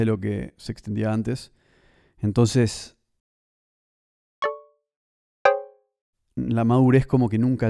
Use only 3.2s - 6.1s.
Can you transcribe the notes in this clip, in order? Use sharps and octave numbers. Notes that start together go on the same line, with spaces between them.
A4 D5 C#6
G#4 C5 C#5 G5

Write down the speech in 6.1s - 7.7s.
la madurez como que nunca